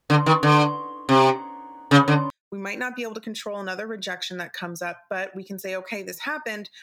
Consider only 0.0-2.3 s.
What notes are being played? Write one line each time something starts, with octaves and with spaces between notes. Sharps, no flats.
D3
D#3
D3
C3
C#3
D3